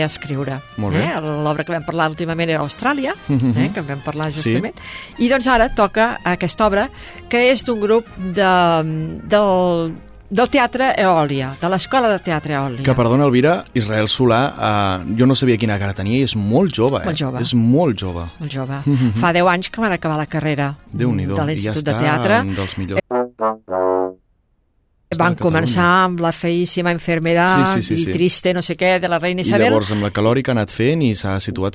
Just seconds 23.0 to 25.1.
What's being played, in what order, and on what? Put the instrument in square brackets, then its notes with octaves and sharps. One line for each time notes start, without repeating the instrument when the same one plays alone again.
[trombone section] B2
A2
F#2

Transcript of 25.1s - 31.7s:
Eh, van de començar amb la feíssima enfermedad Sí, sí, sí, sí. i triste no sé què de la reina I Isabel. llavors amb la calòrica ha anat fent i s'ha situat